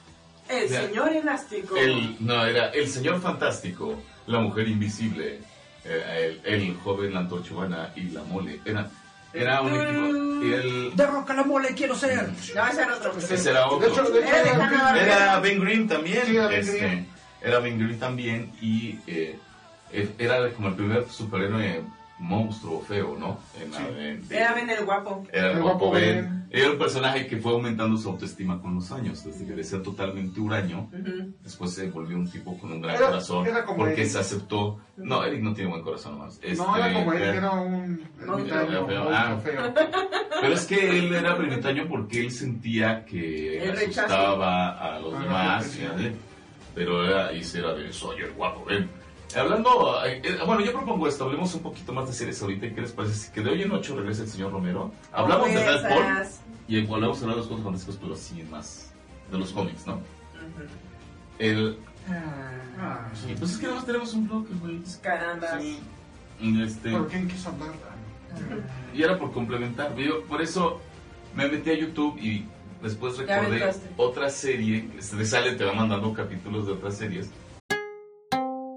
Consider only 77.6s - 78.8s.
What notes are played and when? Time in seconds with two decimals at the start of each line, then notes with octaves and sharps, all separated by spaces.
77.70 G#4
78.32 C4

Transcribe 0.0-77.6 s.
El señor elástico. El, no, era el señor fantástico, la mujer invisible, eh, el, el joven la antorcha humana y la mole. Era, era un equipo. Y el, De roca la mole quiero ser. No, ese era otro. ese era otro. De hecho, de hecho, Era de era- Hanna-Barbera. Era Ben Green también. Sí, era Ben este, Grimm. Era Ben Green también y eh, era como el primer superhéroe monstruo feo, ¿no? En la- en- Era Ben el guapo. Era el El guapo guapo Ben. Ben. Era un personaje que fue aumentando su autoestima con los años, desde que decía totalmente huraño. Ujú. Después se volvió un tipo con un gran Era- corazón. era como porque Eric. se aceptó. No, Eric no tiene buen corazón nomás. No, era como él, eh, era un ermitaño, Era feo. Ah. feo. Pero es que él era ermitaño porque él sentía que rechazo. asustaba a los Ah, demás. sí. ¿sí? Pero era, y sí era de soy el guapo, ven. Hablando, eh, eh, bueno, yo propongo esto, hablemos un poquito más de series ahorita. ¿y ¿Qué les parece? Si que de hoy en ocho regresa el señor Romero. Hablamos de. Deadpool y volvemos a hablar de los cosas fantásticos, pero sí más de los cómics, ¿no? El, Ah, y pues es que nada más tenemos un bloque, güey. Caramba. Sí. Y Este, ¿Por quiso hablar? y era por complementar. Yo, por eso me metí a YouTube y después recordé otra serie. que Se te sale, te va mandando capítulos de otras series.